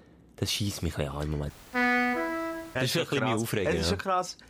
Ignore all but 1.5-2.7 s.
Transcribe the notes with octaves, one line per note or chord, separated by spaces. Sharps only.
B3
E4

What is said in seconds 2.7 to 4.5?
Das, ist, ist ein bisschen aufregend. Das ist schon krass.